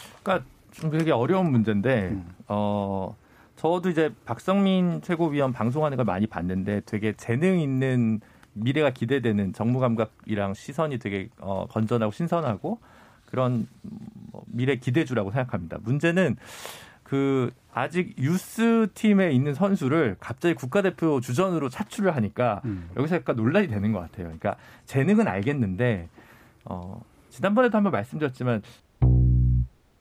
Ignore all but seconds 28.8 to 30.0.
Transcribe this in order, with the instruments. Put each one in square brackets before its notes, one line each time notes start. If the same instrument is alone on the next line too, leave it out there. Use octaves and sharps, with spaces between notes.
[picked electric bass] B1